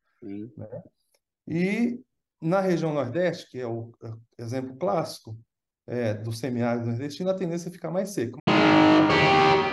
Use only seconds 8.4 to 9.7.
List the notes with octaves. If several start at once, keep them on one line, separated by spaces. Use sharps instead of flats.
D#3 G#3
G4 C#5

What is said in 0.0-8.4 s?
Né? E na região Nordeste, que é o exemplo clássico é, do semiárido nordestino, a tendência é ficar mais seco.